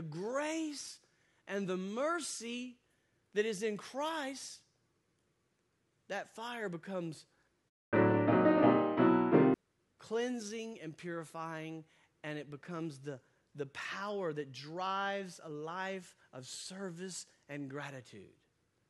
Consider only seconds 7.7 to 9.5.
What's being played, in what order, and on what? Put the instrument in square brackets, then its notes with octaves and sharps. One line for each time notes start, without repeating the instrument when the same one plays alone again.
[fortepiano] A2 F#3 D4
D4
A#2 F#3 D#4
D#4
D4
A#2 G3 D#4
B2 F#3 E4
C3 D#3 G3 F4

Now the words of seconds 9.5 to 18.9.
cleansing and purifying, and it becomes the the power that drives a life of service and gratitude.